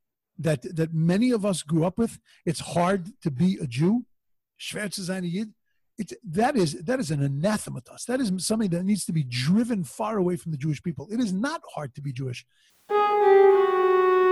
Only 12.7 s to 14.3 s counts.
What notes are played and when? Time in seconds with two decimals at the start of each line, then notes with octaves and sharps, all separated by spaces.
12.90 G#4
13.22 G4
13.52 F#4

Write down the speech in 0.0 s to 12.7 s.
that, that many of us grew up with. It's hard to be a Jew schwer zu Yid, that is that is an anathema to us. That is something that needs to be driven far away from the Jewish people. It is not hard to be Jewish.